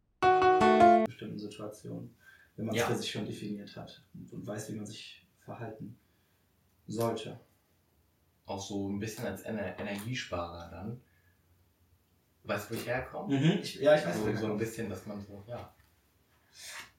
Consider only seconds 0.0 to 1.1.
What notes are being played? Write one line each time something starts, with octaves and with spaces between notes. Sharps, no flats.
D#3 F#4
F#4
A3 F#4
F4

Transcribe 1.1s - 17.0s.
bestimmten Situationen, wenn man es Ja. für sich schon definiert hat und, weiß, wie man sich verhalten sollte. Auch so ein bisschen als Ener Energiesparer dann. Weißt du, wo ich herkomme? Mhm. Ich, ja, ich weiß, so, wo du so ein bisschen, dass man so, ja.